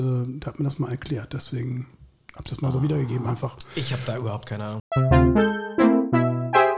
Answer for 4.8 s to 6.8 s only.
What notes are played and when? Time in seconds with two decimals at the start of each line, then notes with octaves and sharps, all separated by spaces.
4.92 C3 E5
5.10 D2 C3 C4 F4
5.35 G#3 A4 G6
5.78 A3 A#3 C4 E4
6.12 B2 E4 E5
6.53 G4 G#4 C5 E5 G5 G#5